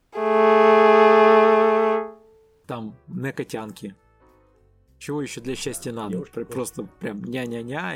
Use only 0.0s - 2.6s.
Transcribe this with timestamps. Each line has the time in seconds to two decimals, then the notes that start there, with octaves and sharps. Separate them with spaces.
0.19 A3 G#4